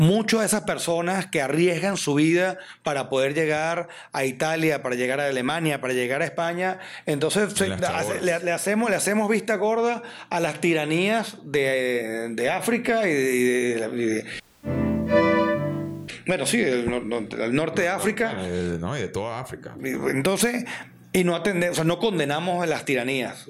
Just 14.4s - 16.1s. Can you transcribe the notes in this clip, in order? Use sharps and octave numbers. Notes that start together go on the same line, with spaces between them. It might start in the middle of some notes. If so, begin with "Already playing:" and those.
E2 C3 E3 A3 D4
A2 G3 C4 E4 B4 D5
G2 D3 A3 E4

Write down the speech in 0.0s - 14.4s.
Muchas de esas personas que arriesgan su vida para poder llegar a Italia, para llegar a Alemania, para llegar a España, entonces se- le, le hacemos, le hacemos vista gorda a las tiranías de, de África y de,